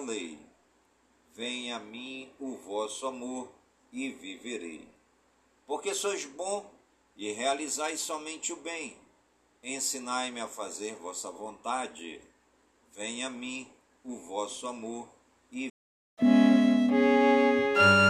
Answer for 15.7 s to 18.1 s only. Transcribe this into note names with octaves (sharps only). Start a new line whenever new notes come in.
G#3 B3 C#4 E5
C#4 G#4
G2 G3 F6